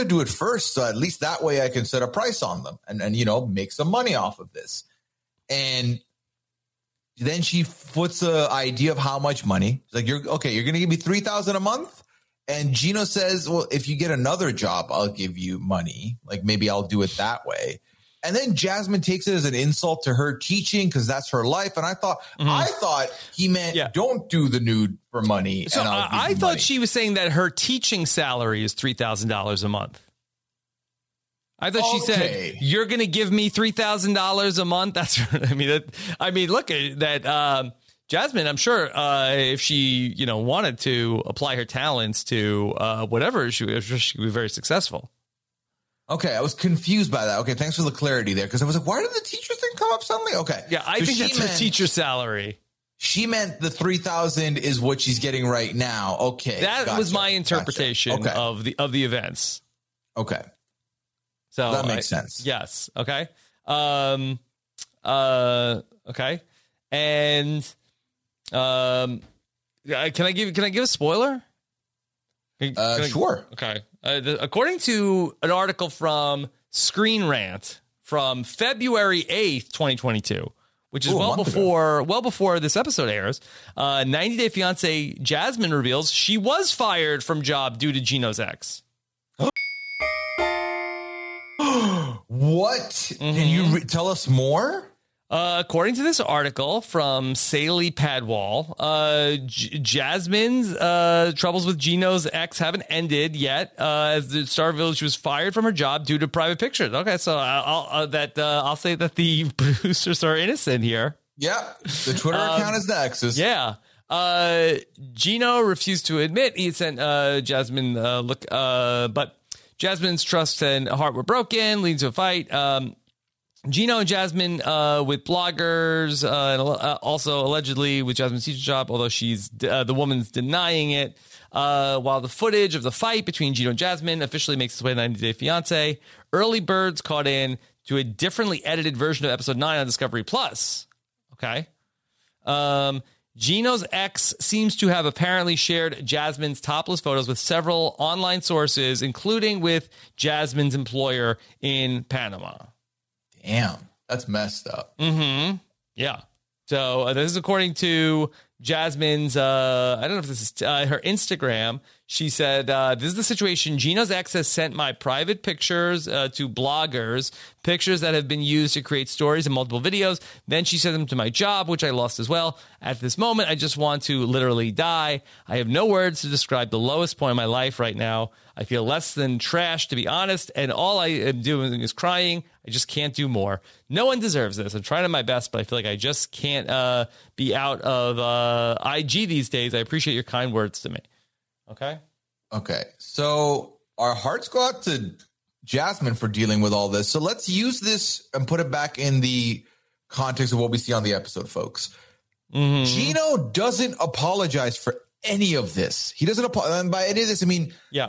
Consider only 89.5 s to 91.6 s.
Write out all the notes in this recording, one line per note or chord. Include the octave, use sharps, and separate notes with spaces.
C#7
D#5 D6 C7 D7
F4 D#5 A5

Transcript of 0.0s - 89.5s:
do it first, so at least that way I can set a price on them and and you know make some money off of this." And then she puts a idea of how much money. It's like you're okay, you're going to give me three thousand a month. And Gino says, Well, if you get another job, I'll give you money. Like maybe I'll do it that way. And then Jasmine takes it as an insult to her teaching because that's her life. And I thought, I thought he meant don't do the nude for money. So I, I thought money." she was saying that her teaching salary is $3,000 a month. I thought she said you're going to give me three thousand dollars a month. That's I mean that I mean look at that um, Jasmine. I'm sure uh, if she you know wanted to apply her talents to uh, whatever she she could be very successful. Okay, I was confused by that. Okay, thanks for the clarity there because I was like, why did the teacher thing come up suddenly? Okay, Yeah, I So think that's her teacher salary. She meant the three thousand is what she's getting right now. Okay, That gotcha, was my gotcha. interpretation Okay, of the of the events. okay, So That makes I- sense. Yes. Okay. Um. Uh. Okay. And. Um. Can I give Can I give a spoiler? Can- Uh, can I- sure. Okay. Uh, the- according to an article from Screen Rant from February eighth, twenty twenty two. Which is Ooh, well month ago. before well before this episode airs. Uh, 90 Day Fiance Jasmine reveals she was fired from job due to Gino's ex.